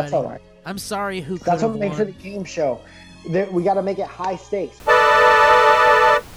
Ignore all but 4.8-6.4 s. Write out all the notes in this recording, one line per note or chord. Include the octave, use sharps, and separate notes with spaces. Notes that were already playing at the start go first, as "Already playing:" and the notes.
A4 B4 D5 D#5 A5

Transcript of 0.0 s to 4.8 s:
that's all right. I'm sorry. Who That's what makes won. it a game show. We got to make it high stakes.